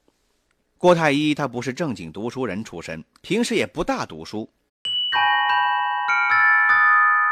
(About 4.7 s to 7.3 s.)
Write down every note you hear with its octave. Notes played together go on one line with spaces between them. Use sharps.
F#7
G#5 A5 B5 C#6 G6 A#6
B5 G6 E7
F6 C#7 D7
E6 G#6 A6
D#6 F#6 A6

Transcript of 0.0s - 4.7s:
郭太医他不是正经读书人出身，平时也不大读书，